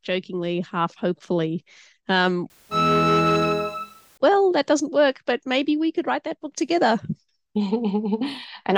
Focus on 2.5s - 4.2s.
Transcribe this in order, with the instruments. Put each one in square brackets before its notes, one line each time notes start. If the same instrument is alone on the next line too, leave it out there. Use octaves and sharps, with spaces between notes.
[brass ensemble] E2 [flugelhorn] G#3 [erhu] E6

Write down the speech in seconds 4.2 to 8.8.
well, that doesn't work, but maybe we could write that book together. and